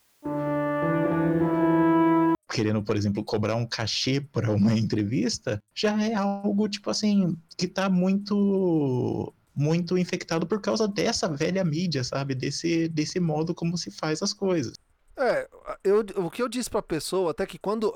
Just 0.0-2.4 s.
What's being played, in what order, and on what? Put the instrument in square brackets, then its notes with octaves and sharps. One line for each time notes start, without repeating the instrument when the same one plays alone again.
[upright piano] D3 [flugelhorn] D4
[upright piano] E3
F3
E3
[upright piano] F3 [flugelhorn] E4
[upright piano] E3